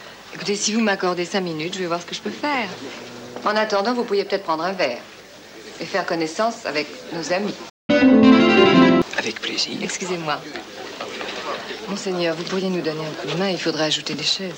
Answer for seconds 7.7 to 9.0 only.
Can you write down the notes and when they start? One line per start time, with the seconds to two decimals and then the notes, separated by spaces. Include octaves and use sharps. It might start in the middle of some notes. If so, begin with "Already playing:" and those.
7.90 B3 D4
8.01 C4
8.11 A3
8.23 C4
8.32 E4
8.40 F4
8.49 G4
8.57 G3 F4
8.65 E4
8.74 F3 C4
8.82 E4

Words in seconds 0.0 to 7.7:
Écoutez, si vous m'accordez cinq minutes, je vais voir ce que je peux faire. En attendant, vous pourriez peut-être prendre un verre et faire connaissance avec nos amis.